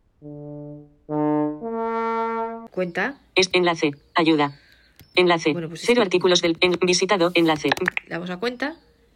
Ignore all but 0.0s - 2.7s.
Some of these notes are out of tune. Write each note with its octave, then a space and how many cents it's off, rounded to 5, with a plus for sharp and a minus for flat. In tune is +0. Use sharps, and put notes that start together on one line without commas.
D3 +0
D3 +40
A#3 -40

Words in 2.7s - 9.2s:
Cuenta. Es enlace, ayuda. Enlace, Bueno, pues cero este- artículos del en, visitado, enlace. Damos a cuenta.